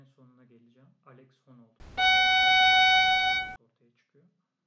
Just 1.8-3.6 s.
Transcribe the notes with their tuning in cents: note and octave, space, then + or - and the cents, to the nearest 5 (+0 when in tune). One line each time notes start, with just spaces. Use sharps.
F#5 +20